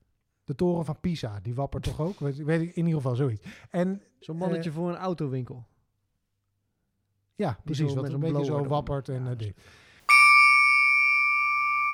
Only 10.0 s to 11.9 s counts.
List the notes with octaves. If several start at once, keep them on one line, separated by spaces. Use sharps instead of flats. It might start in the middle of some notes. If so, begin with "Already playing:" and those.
D6 C#7 D7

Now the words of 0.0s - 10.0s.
de toren van Pisa, die wappert toch ook? Weet, weet ik, in ieder geval zoiets. En Zo'n mannetje Eh, voor een autowinkel. ja, precies, wat een zo'n beetje zo wappert en Ja, eh, dit.